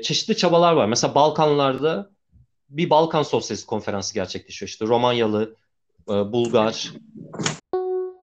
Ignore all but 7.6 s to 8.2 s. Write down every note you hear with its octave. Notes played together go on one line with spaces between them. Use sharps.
F#4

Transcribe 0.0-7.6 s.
çeşitli çabalar var. Mesela Balkanlarda bir Balkan Sosyalist Konferansı gerçekleşiyor. İşte Romanyalı, Bulgar,